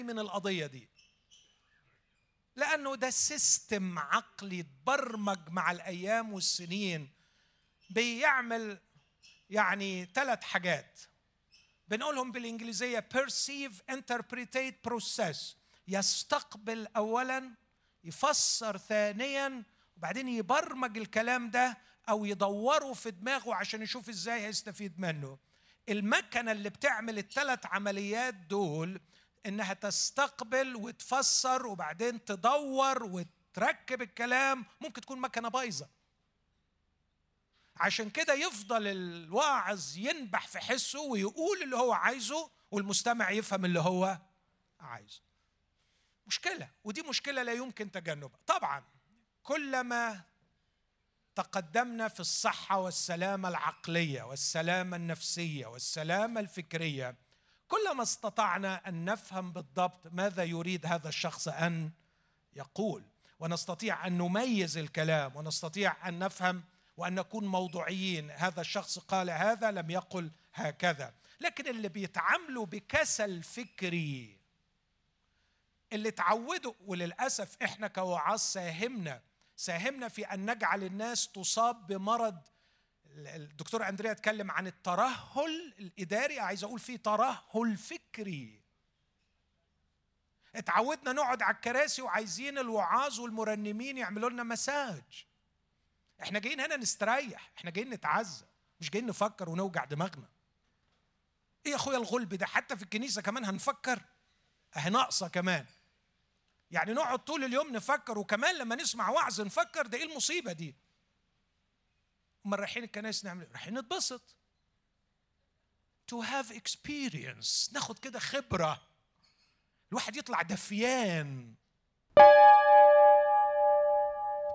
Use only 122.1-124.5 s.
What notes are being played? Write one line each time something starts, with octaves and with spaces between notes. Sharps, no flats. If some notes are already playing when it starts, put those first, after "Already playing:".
D5 G#5